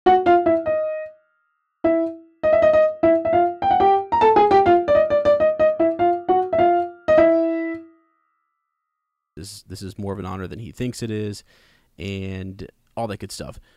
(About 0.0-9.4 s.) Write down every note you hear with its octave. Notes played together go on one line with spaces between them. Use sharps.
F#4 F#5
F4 F5
E4 E5
D#5
E4 E5
D#5
E5
D#5
D#5
E4 E5
E5
F4 F5
G5
F#5
G4 G5
A#5
A4 A5
G#4 G#5
G4 G5
F4 F5
D5
D#5
D5
D5
D#5
D#5
E4 E5
F4 F5
F#4 F#5
E5
F4 F5
D#5
E4 E5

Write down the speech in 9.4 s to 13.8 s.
is this is more of an honor than he thinks it is, and all that good stuff.